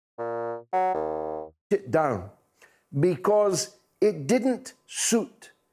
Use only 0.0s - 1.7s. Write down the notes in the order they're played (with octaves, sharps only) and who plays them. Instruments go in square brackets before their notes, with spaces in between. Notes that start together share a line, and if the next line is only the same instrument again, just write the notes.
[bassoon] A#2
F#3
D#2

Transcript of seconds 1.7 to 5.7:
it down because it didn't suit